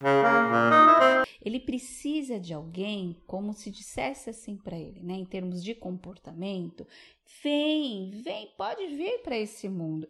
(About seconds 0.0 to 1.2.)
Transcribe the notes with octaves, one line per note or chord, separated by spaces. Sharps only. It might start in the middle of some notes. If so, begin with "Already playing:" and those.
C#3
A#3
A#2
D#4
E4
C4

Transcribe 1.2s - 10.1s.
Ele precisa de alguém, como se dissesse assim para ele, né, em termos de comportamento, Vem, vem, pode vir para esse mundo.